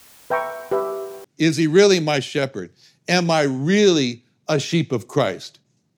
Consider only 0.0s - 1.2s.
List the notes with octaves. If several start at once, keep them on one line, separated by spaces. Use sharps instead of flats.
B4 E5 G5 A#5 C#6
G4 B4 E5